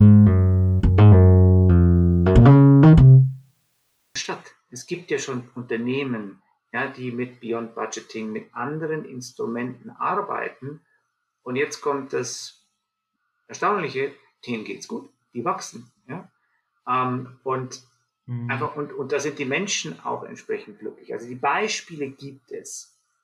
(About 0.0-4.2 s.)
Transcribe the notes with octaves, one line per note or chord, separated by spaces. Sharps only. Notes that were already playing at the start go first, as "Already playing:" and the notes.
Already playing: G#2
F#2
F#2
G#2
F#2
F2
F#2
A#2
C#3
D#3
C3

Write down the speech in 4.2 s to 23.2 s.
statt. Es gibt ja schon Unternehmen, ja, die mit Beyond Budgeting, mit anderen Instrumenten arbeiten. Und jetzt kommt das Erstaunliche, denen geht's gut, die wachsen, ja. Ähm, und mhm. einfach, und, und da sind die Menschen auch entsprechend glücklich. Also die Beispiele gibt es.